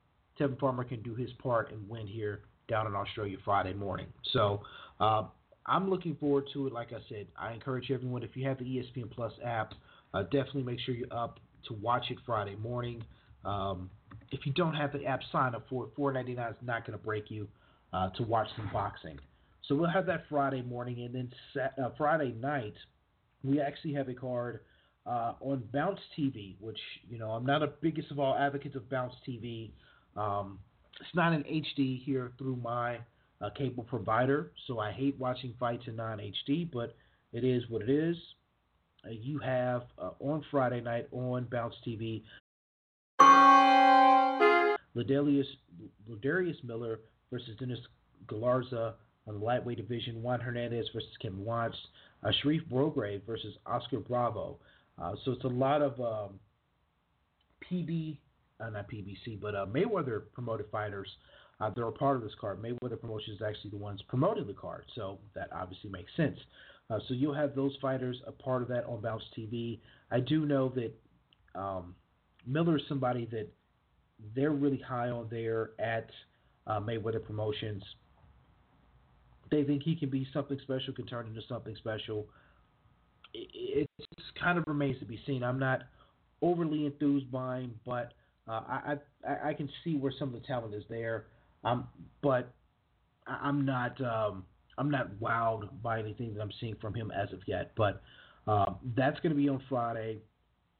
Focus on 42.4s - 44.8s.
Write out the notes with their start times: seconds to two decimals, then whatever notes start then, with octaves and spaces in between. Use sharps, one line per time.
43.20 C#4 C5 G5 C#6
44.39 F4 G#4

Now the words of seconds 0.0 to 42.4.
Tevin Farmer can do his part and win here down in Australia Friday morning. So uh, I'm looking forward to it. Like I said, I encourage everyone if you have the ESPN Plus app, uh, definitely make sure you're up to watch it Friday morning. Um, if you don't have the app, sign up for it. $4.99 is not going to break you uh, to watch some boxing. So we'll have that Friday morning, and then uh, Friday night we actually have a card uh, on Bounce TV, which you know I'm not a biggest of all advocates of Bounce TV. Um, it's not in HD here through my uh, cable provider, so I hate watching fights in non HD, but it is what it is. Uh, you have uh, on Friday night on Bounce TV,